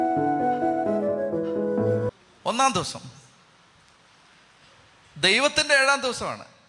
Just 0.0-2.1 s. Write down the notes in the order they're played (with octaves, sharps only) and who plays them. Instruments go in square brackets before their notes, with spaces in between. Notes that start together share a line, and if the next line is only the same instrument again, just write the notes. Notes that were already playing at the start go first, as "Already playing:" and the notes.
Already playing: [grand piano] B3 E4 [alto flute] F#5
[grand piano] D3
B3
E4
[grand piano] G#3 [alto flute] E5
[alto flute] D5
[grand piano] G#3
[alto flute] C#5
[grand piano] E3 [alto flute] B4
[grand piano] G#3
A2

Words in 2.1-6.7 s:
ഒന്നാം ദിവസം. ദൈവത്തിന്റെ ഏഴാം ദിവസമാണ്.